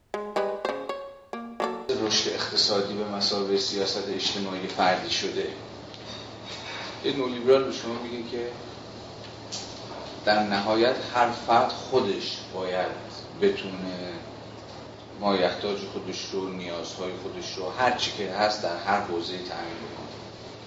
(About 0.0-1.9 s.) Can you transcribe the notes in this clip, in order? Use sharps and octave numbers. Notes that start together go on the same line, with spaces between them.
G#3
G3 G#3 B4
C#3 C5
C#5
A#3
F#3 A#3 A4